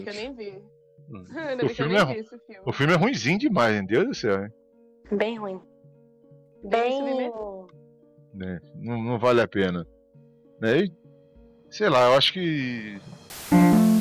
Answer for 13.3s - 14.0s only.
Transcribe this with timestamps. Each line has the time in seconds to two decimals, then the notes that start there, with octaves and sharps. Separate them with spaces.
13.52 F3 D4
13.72 A3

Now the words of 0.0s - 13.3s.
que eu nem vi. Hum. Ainda O filme nem é vi ru- esse filme. O filme é ruimzinho demais, meu Deus do céu, hein? Bem ruim. Bem. né? Não, não vale a pena. Né? E, sei lá, eu acho que.